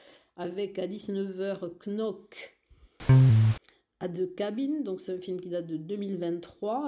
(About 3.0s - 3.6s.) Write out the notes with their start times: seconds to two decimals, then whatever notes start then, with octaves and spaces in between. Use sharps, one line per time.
3.09 C3
3.30 A2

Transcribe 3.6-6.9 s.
à deux cabines, donc c'est un film qui date de 2023.